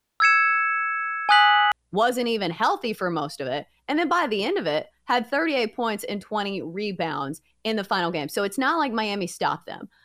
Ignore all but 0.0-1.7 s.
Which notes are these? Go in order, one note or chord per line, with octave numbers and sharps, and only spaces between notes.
E6 G#6 C#7 E7
G#5 D#6 F#6 B6 F#7